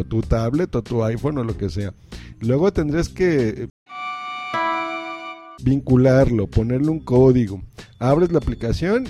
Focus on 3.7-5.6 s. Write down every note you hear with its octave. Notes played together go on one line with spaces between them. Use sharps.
F#5 D6
E4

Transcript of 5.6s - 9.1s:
vincularlo, ponerle un código. Abres la aplicación